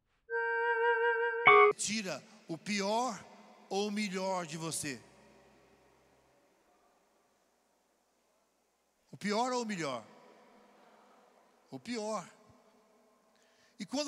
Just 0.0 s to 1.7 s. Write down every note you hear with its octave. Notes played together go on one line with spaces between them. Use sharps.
A#4 G6
G#4 F#5 C#6 D6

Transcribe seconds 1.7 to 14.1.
tira o pior ou o melhor de você? O pior ou o melhor? O pior. E quando